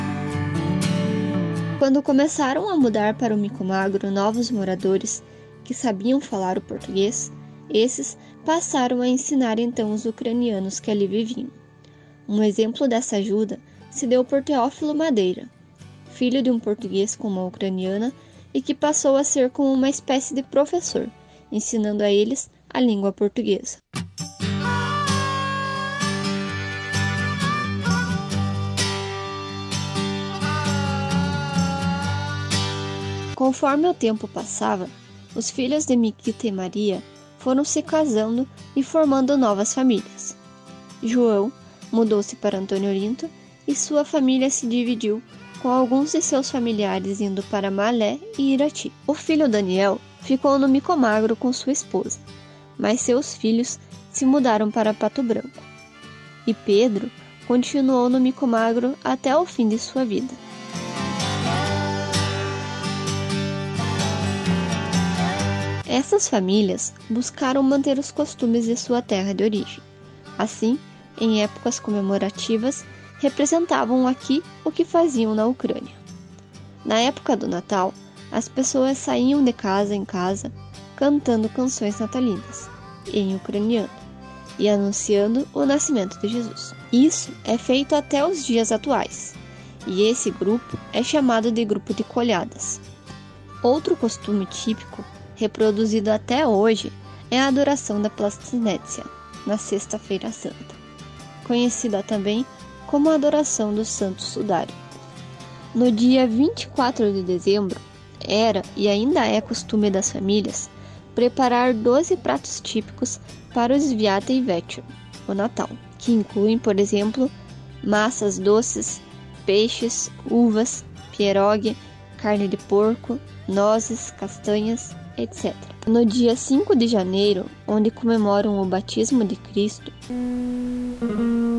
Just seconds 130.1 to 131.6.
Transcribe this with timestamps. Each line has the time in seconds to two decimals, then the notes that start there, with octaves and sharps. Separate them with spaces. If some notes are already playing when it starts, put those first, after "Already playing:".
Already playing: B3
131.02 A#3
131.09 G#3
131.18 A#3